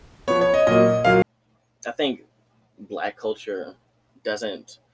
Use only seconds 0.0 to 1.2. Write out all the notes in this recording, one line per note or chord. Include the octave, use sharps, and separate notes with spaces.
F3 B3 C#5
C#5
D#5
A#2 F#3 A#3 D#5
A#2 F#3 A#3 F5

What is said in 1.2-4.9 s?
I think black culture doesn't.